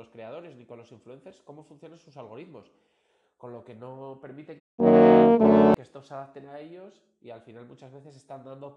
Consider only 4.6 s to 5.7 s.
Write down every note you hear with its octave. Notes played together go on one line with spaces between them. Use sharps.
F#2 D#3 F#3 A#3
F#2 D3 F#3 A3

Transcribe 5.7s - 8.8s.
que estos se adapten a ellos y al final muchas veces están dando